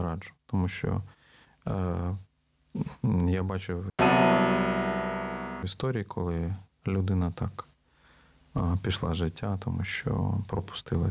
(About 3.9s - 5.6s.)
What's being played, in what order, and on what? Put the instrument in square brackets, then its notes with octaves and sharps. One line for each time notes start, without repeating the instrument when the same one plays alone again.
[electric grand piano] C2 F#3 B3 E5 A5 D#7